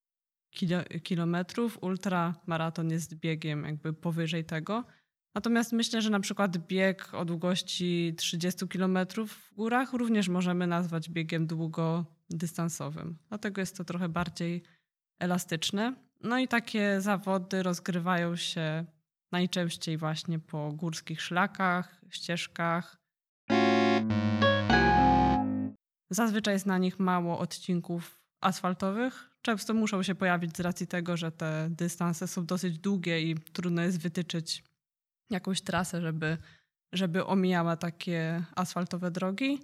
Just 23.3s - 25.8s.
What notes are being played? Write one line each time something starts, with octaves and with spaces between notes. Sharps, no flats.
A2 C#4 F4 F#4
G#2
C#5
C2 F3 A#3 E4 G4 F#5 G#5
G#2 C4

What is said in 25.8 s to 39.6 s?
Zazwyczaj jest na nich mało odcinków asfaltowych. Często muszą się pojawić z racji tego, że te dystanse są dosyć długie i trudno jest wytyczyć jakąś trasę, żeby żeby omijała takie asfaltowe drogi.